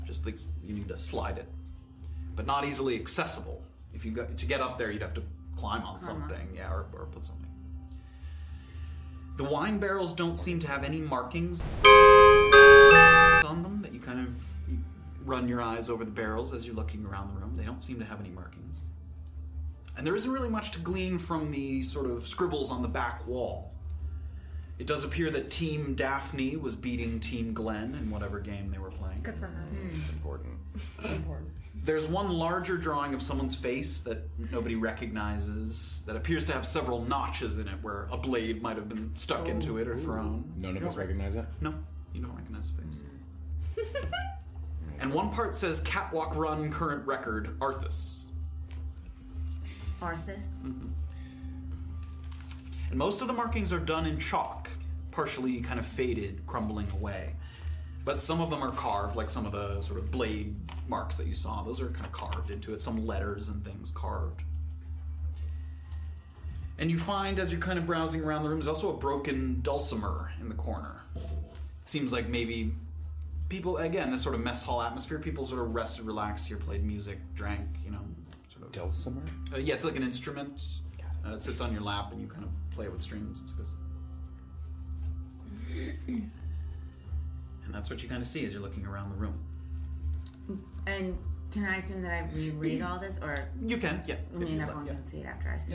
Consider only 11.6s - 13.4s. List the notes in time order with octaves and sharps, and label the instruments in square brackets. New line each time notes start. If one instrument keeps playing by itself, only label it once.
[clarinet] G#4 [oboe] C5 [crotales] C#7 D7 G7
[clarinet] G#4 [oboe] C#5 [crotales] G6
[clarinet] E3 [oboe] G#4 [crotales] A6 E7